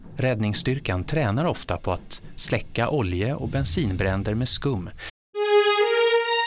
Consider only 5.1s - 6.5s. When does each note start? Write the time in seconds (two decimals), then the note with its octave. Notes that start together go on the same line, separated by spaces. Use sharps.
5.33 G#4
5.77 A#4
6.11 A#5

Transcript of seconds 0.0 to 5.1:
räddningsstyrkan tränar ofta på att släcka olje- och bensinbränder med skum